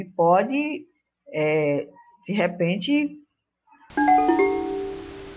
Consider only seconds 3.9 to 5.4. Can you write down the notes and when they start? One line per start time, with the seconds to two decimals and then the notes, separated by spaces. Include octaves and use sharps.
3.97 D4
4.08 F#5
4.18 A4
4.28 E4
4.39 G4